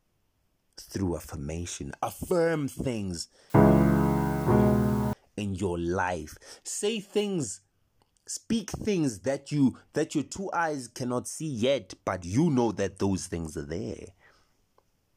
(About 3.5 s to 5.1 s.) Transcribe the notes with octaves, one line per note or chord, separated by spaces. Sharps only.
C#2 C#3 E3 G#3
C#2 B2 G#3